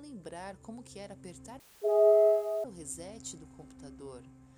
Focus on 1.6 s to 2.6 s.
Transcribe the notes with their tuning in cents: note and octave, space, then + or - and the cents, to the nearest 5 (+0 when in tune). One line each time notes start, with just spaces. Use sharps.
G#4 +0 E5 -30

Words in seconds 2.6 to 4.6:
o reset do computador.